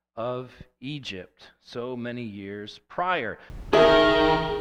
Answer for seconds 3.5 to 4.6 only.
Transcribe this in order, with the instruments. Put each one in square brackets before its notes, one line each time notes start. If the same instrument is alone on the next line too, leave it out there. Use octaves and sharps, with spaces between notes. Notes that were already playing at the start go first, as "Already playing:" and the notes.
[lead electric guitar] D#3 [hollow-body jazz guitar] G#4 E5 [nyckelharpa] A#4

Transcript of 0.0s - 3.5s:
of Egypt so many years prior.